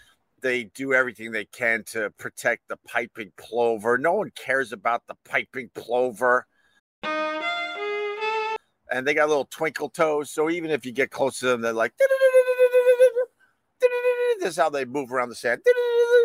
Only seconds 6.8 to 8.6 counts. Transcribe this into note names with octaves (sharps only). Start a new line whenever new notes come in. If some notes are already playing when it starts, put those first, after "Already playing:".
D#4
F5
G#4
A4